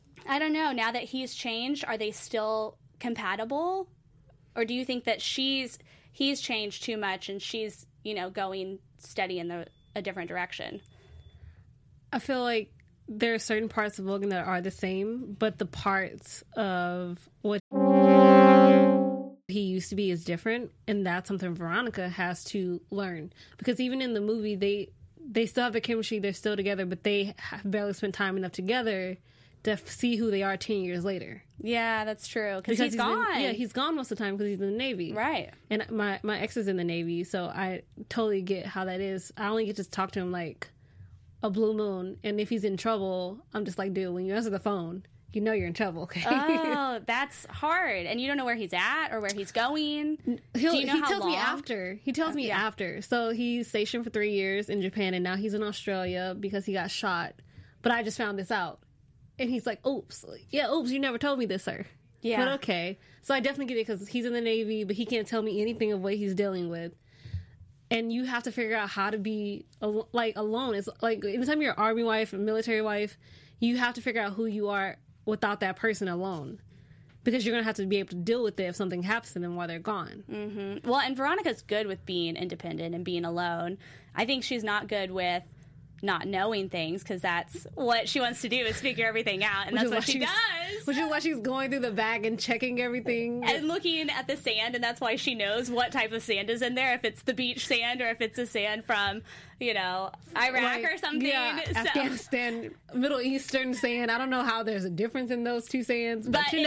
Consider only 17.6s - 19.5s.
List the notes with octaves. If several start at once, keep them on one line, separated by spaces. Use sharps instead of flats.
G3 C4 C#4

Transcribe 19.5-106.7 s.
he used to be is different, and that's something Veronica has to learn. Because even in the movie, they they still have the chemistry, they're still together, but they have barely spent time enough together to f- see who they are ten years later. yeah that's true because he's been- gone yeah, he's gone most of the time because he's in the Navy, right And my my ex is in the Navy, so I totally get how that is. I only get to talk to him like a blue moon, and if he's in trouble, I'm just like, dude, when you answer the phone, you know you're in trouble. Okay. oh that's hard and you don't know where he's at or where he's going He'll, you know he tells me after. He tells me yeah. after. So he's stationed for three years in Japan, and now he's in Australia because he got shot. But I just found this out, and he's like, "Oops, yeah, oops, you never told me this, sir." Yeah. But okay, so I definitely get it because he's in the Navy, but he can't tell me anything of what he's dealing with. And you have to figure out how to be al- like alone. It's like anytime you're an army wife, a military wife, you have to figure out who you are without that person alone. Because you're gonna have to be able to deal with it if something happens to them while they're gone. Mm-hmm. well and veronica's good with being independent and being alone i think she's not good with not knowing things because that's what she wants to do is figure everything out and that's what she does Which is why she's going through the bag and checking everything. and looking at the sand, and that's why she knows what type of sand is in there. If it's the beach sand or if it's a sand from, you know, Iraq Like, or something. Yeah, So- Afghanistan, Middle Eastern sand. I don't know how there's a difference in those two sands, but, but you if